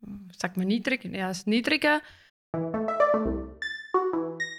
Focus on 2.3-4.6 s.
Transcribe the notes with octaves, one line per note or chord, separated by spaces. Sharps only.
E3
A3
E5
D5
A3
C2
A6
F#4
E3
A#6